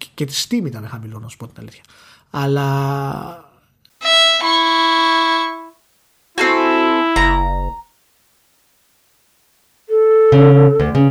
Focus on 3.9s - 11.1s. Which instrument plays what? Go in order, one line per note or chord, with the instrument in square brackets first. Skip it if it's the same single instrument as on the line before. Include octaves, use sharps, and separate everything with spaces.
[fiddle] E5
E4 C#6
[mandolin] C4 A4 G#5 [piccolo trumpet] E4 [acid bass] F#4
[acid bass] F#1 [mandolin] A#5
[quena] A4
[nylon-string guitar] C#3
D2
C#3